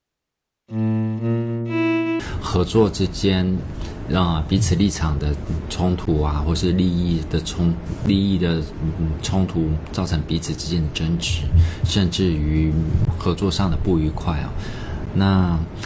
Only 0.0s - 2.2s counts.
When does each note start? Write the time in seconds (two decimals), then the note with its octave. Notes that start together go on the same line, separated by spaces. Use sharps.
0.71 A2
1.21 A#2
1.68 E4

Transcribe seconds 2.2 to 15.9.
合作之间。让彼此立场的冲突啊，或是利益的冲利益的冲突，造成彼此之间的争执，甚至于合作上的不愉快啊。那